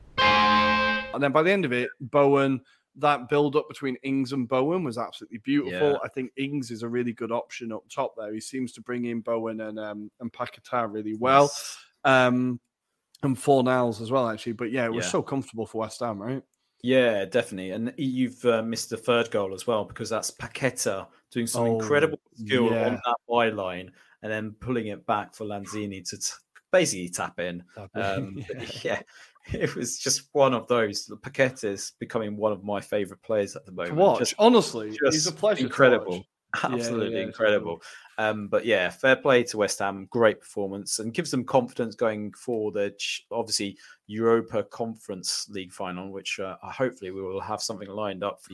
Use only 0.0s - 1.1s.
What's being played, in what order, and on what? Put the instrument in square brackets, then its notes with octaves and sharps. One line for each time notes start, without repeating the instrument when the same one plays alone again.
[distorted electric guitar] C5 G#5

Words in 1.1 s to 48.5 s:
And then by the end of it, Bowen, that build up between Ings and Bowen was absolutely beautiful. Yeah. I think Ings is a really good option up top there. He seems to bring in Bowen and um, and Paquetá really well. Yes. Um, and four Fornals as well, actually. But yeah, it was Yeah. so comfortable for West Ham, right? Yeah, definitely. And you've uh, missed the third goal as well because that's Paqueta doing some Oh, incredible skill yeah. on that byline and then pulling it back for Lanzini to t- basically tap in. Um, yeah, it was just one of those. Paqueta is becoming one of my favorite players at the To moment. watch, Just honestly, he's just a pleasure. to incredible. Absolutely yeah, incredible. Um, but yeah, fair play to West Ham. Great performance and gives them confidence going for the obviously Europa Conference League final, which uh, hopefully we will have something lined up for